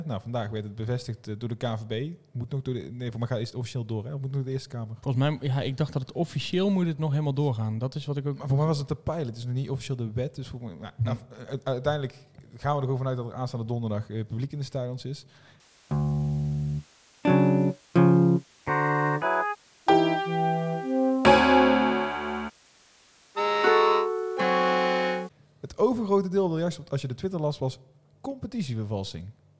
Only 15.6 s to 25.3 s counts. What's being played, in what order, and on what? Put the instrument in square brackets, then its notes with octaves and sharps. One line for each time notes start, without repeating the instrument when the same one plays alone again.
[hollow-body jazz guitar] D2
C#3 F#3 D4
C#3 F3
[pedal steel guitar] D3 [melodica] F#4 C5 A#5
[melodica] F#3 E4 B4 [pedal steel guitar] G#4
[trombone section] E3 D#4 E4 [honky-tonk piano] G4
[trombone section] E3
C4
[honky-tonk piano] D2 C#5 G#5
[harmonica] G#3 A#5 E6
[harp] F#4 A4
[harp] F#3 [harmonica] C4 F#4 G#5